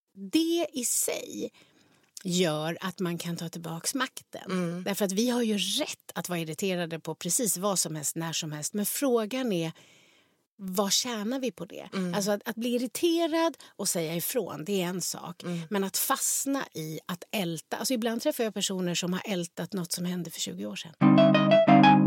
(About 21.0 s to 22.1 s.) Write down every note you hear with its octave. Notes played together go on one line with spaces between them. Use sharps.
D3 G3 C4 D#4
E5
D#5
E5
D3 G3 C4 D#4 F5
G#5